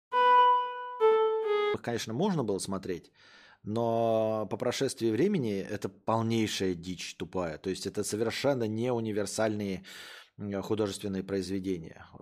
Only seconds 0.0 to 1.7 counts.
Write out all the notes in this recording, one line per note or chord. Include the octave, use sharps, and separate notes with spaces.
B4
A4
G#4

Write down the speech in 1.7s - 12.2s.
их, конечно, можно было смотреть, но по прошествии времени это полнейшая дичь тупая. То есть это совершенно не универсальные художественные произведения.